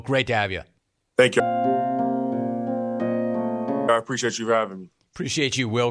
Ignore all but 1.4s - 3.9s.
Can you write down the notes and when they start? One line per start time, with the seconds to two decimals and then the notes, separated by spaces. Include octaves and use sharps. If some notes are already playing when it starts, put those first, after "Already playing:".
Already playing: A#2 C4 F5
1.64 C3
1.99 A#3
2.32 A#2
2.67 C4
3.00 A#2 D#5
3.34 A3
3.68 C#3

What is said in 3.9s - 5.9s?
I appreciate you for having me. Appreciate you, Will.